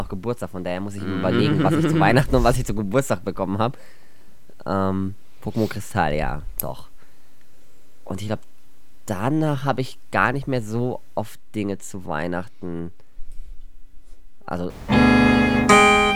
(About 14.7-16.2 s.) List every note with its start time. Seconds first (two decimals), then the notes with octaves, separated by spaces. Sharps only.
14.87 D2 B2 G#4
15.69 G#3 G5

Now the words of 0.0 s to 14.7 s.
auch Geburtstag, von daher muss ich mir überlegen, was ich zu Weihnachten und was ich zu Geburtstag bekommen habe. Ähm, Pokémon Kristall, ja, doch. Und ich glaube, danach habe ich gar nicht mehr so oft Dinge zu Weihnachten. Also